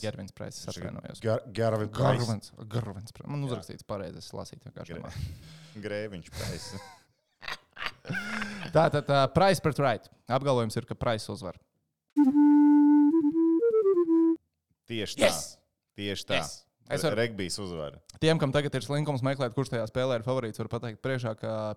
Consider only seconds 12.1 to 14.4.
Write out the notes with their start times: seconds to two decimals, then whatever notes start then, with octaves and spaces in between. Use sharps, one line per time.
12.17 D4
12.25 C4
12.33 D4
13.12 E4
13.22 D4
13.33 E4
13.61 A#4
13.72 A4
13.84 G4
13.95 F4
14.06 E4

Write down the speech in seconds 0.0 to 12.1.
Gervins Price, atvainojos. Gervins Garvins. Garvins. Man uzrakstīts pareizi, es lasīju vienkārši. Grēviņš Price. Tā tad uh, Price pret Wright. Apgalvojums ir, ka Price uzvar.